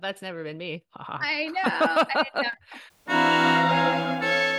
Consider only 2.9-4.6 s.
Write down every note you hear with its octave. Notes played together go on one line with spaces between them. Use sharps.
E3 C4 D4 E4 F#4 F5 A#5
C#5 G#5
A4 C#5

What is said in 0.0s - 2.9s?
That's never been me. I know. I know.